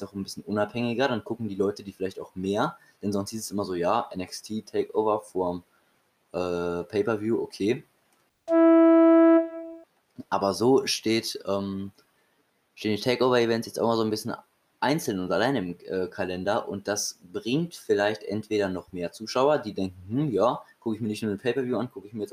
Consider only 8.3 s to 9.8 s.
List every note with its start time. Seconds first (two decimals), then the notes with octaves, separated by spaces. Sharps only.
8.49 E4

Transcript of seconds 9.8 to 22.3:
Aber so steht, ähm, stehen die Takeover-Events jetzt auch mal so ein bisschen einzeln und allein im äh, Kalender und das bringt vielleicht entweder noch mehr Zuschauer, die denken, hm, ja, gucke ich mir nicht nur ein Pay-Per-View an, gucke ich mir jetzt